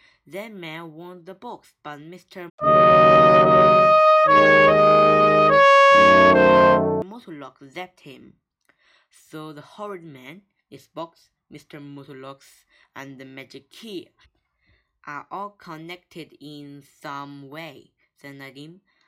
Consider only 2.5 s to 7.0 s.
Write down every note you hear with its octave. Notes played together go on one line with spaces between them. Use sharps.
D#2 C#3 F#3 D#5
D#5
D#2 D#3 G#3 C#5
D#5
C#5
F#2 D#3 A3
C5